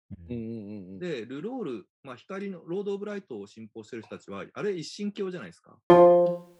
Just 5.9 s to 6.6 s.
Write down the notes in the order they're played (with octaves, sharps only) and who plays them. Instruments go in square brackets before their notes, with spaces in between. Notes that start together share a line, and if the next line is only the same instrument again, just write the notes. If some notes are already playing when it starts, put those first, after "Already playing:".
Already playing: [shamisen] F3 F4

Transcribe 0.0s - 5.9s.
うんうんうんうん。で、ルロール、まあ、光の、ロード・オブ・ライトを信奉してる人たちは、あれ一神教じゃないですか。